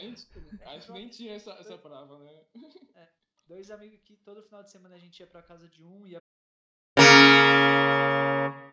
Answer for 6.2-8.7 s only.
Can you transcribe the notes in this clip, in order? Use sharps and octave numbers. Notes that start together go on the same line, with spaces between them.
C#3 A#3